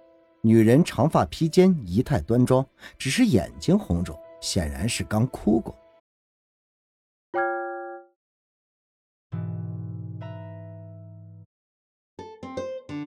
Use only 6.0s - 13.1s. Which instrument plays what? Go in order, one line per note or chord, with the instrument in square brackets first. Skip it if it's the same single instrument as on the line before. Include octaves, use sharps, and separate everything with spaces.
[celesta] F4 C#5 G5 D6 F6 G#6
[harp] G#2 B2 E3
B4 E5 A#5
[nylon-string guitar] A4
C4
C5
D3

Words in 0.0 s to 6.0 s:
女人长发披肩，仪态端庄，只是眼睛红肿。显然是刚哭过，